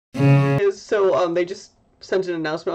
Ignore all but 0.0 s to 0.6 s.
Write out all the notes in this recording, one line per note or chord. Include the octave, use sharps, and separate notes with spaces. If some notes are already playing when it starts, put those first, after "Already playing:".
C#3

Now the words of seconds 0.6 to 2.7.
is so um they just sent an announcement